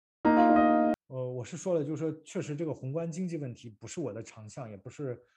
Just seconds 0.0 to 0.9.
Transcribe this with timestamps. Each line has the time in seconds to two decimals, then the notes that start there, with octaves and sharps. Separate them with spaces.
0.25 A#3 D#4
0.37 F4
0.50 D#4
0.56 D#5